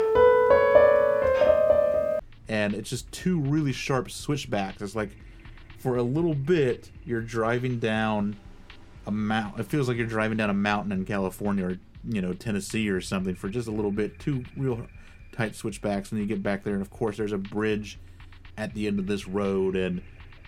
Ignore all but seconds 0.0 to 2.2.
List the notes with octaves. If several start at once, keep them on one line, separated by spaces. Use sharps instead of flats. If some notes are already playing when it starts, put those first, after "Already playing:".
Already playing: A4
B4
C#5
D5
C5
D5
D#5
D5
D#5